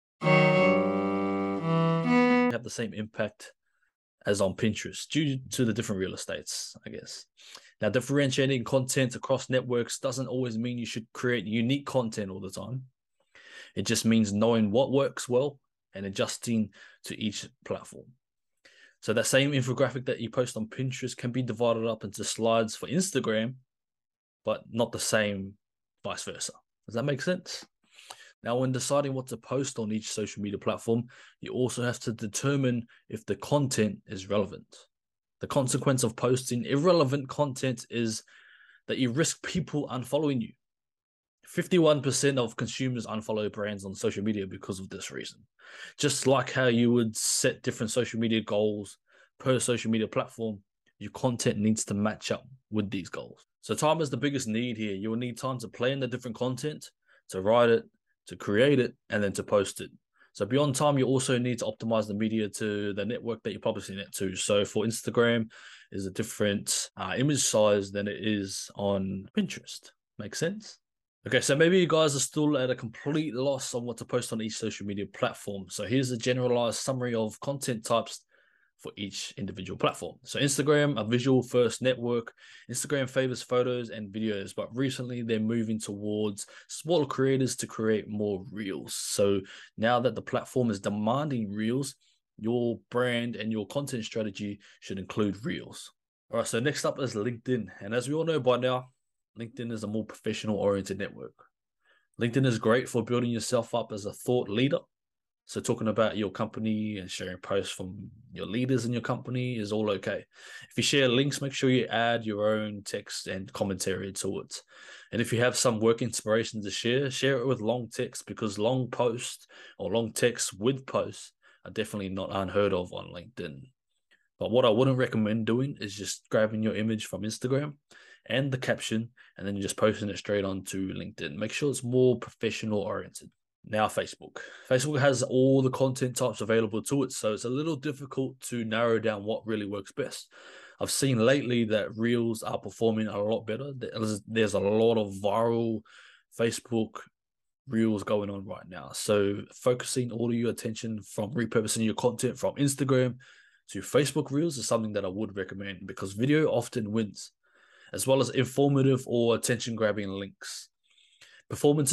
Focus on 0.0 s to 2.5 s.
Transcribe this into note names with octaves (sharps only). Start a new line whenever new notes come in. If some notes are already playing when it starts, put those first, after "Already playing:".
D#3 F#3 C#5
G2
E3
B3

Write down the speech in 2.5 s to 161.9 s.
have the same impact as on Pinterest due to the different real estates, I guess. Now, differentiating content across networks doesn't always mean you should create unique content all the time. It just means knowing what works well and adjusting to each platform. So that same infographic that you post on Pinterest can be divided up into slides for Instagram, but not the same vice versa. Does that make sense? Now, when deciding what to post on each social media platform, you also have to determine if the content is relevant. The consequence of posting irrelevant content is that you risk people unfollowing you. 51% of consumers unfollow brands on social media because of this reason. Just like how you would set different social media goals per social media platform, your content needs to match up with these goals. So, time is the biggest need here. You will need time to plan the different content, to write it, to create it, and then to post it. So beyond time, you also need to optimize the media to the network that you're publishing it to. So for Instagram, is a different uh, image size than it is on Pinterest. Make sense? Okay, so maybe you guys are still at a complete loss on what to post on each social media platform. So here's a generalized summary of content types for each individual platform. So Instagram, a visual first network. Instagram favors photos and videos, but recently they're moving towards smaller creators to create more reels. So now that the platform is demanding reels, your brand and your content strategy should include reels. All right, so next up is LinkedIn. And as we all know by now, LinkedIn is a more professional oriented network. LinkedIn is great for building yourself up as a thought leader so talking about your company and sharing posts from your leaders in your company is all okay. If you share links, make sure you add your own text and commentary to it. And if you have some work inspiration to share, share it with long text because long posts or long text with posts are definitely not unheard of on LinkedIn. But what I wouldn't recommend doing is just grabbing your image from Instagram and the caption and then just posting it straight onto LinkedIn. Make sure it's more professional oriented. Now, Facebook. Facebook has all the content types available to it, so it's a little difficult to narrow down what really works best. I've seen lately that Reels are performing a lot better. There's, a lot of viral Facebook Reels going on right now. So, focusing all of your attention from repurposing your content from Instagram to Facebook Reels is something that I would recommend because video often wins, as well as informative or attention grabbing links. Performance